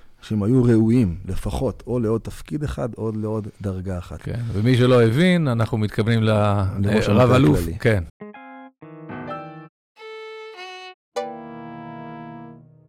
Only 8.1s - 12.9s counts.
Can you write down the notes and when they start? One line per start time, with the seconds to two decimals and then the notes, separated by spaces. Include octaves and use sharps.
8.21 G#3
8.34 C4 F5 G#5
8.82 D#3 E3
9.09 D1 E2
9.27 D5 G5 E6
9.97 A4
10.56 F#4
11.16 B1 E2 D#3 A#3 E4 B4 D5 G5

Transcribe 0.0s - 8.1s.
שהם היו ראויים לפחות או לעוד תפקיד אחד או לעוד דרגה אחת. כן, ומי שלא הבין, אנחנו מתכוונים לרב אלוף. כן.